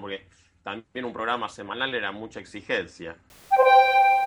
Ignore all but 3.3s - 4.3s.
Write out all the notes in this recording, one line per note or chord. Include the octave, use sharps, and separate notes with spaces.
G5
C5
G5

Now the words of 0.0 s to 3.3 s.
Porque también un programa semanal era mucha exigencia.